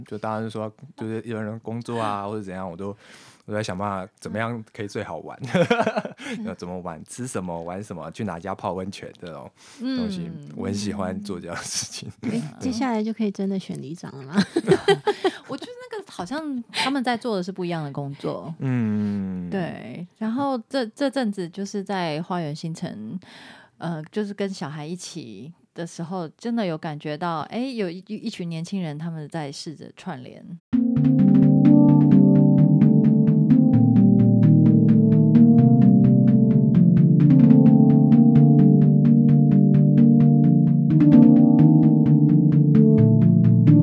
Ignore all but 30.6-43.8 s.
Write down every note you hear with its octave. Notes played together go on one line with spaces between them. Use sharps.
A#3 C4
D3
C4
G3
A#3
C4
D3
A#3 D4
D3
D4
G3 C4
D3
D#3
A3
A3
D#3
A#3 C4
A#2
G3
A#2
D#3
A3
A3
D#3
A#3
C3
G3
C3
A3
D3
F3
D3
D3 D4
C4
A3 A#3
C4
A3
D3
A#3
D3
G3
D3
A#3
D3
G3
D3
A#3
D3
F3
D3
D#3 D#4
D4
A#3 C4
D4
A#3
D#3
A3
D3
F3
D3
A3
A#2
F3
A#2
D#3 D4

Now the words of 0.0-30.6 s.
就大家说，就是有人工作啊，或者怎样，我都我在想办法怎么样可以最好玩，要怎么玩，吃什么，玩什么，去哪家泡温泉这种东西，我很喜欢做这样的事情。接下来就可以真的选里长了吗？我觉得那个好像他们在做的是不一样的工作。嗯，对。然后这这阵子就是在花园新城，呃，就是跟小孩一起。的时候，真的有感觉到，哎，有一一群年轻人，他们在试着串联